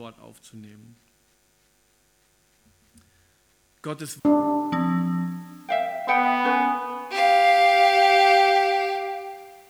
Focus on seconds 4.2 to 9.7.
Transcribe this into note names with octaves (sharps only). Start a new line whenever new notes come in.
D4
F3 C4
E5 F5 G5
B3 E5 F#5 G5
C#4 B4 G#5
G4 F5